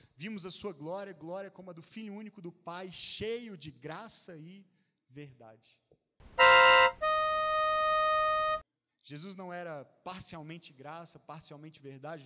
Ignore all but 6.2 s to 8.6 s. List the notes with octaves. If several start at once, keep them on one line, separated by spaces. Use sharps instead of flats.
C5 F5 A#5 B5 E6 F6
D#5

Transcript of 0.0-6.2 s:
Vimos a sua glória, glória como a do Filho único do Pai, cheio de graça e verdade.